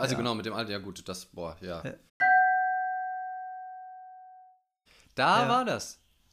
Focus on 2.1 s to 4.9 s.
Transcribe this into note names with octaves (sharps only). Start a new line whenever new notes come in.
F#5 G6 B6